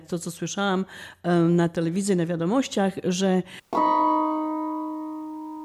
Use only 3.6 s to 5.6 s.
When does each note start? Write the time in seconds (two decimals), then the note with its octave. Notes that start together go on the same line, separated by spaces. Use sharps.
3.73 D#4 B5 C#6